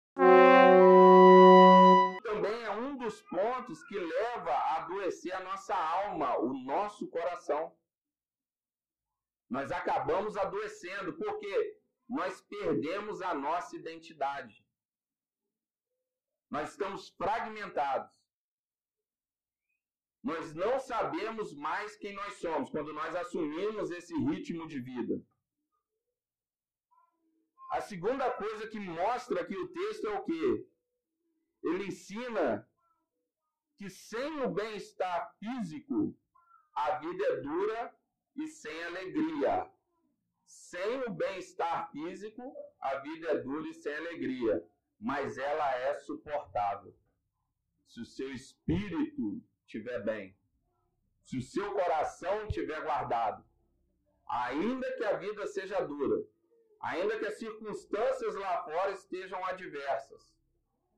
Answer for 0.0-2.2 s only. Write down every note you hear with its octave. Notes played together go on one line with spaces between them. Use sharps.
F#3 C4 F#4
B5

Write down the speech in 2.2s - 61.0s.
também é um dos pontos que leva a adoecer a nossa alma, o nosso coração. Nós acabamos adoecendo porque nós perdemos a nossa identidade. Nós estamos fragmentados. Nós não sabemos mais quem nós somos quando nós assumimos esse ritmo de vida. A segunda coisa que mostra aqui o texto é o quê? Ele ensina que sem o bem-estar físico, a vida é dura e sem alegria. Sem o bem-estar físico, a vida é dura e sem alegria, mas ela é suportável. Se o seu espírito estiver bem, se o seu coração estiver guardado, ainda que a vida seja dura, ainda que as circunstâncias lá fora estejam adversas,